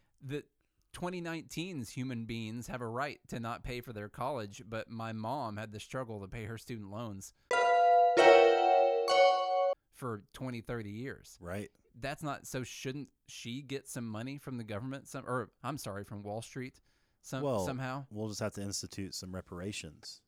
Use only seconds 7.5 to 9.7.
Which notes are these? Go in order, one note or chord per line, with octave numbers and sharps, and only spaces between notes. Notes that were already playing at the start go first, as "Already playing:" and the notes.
B4 F5
F4 A#4 C#5 E5 F#5 G5
C#5 F#5 C#6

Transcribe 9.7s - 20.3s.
for 20 30 years Right. that's not so shouldn't she get some money from the government some or i'm sorry from wall street some Well, somehow we'll just have to institute some reparations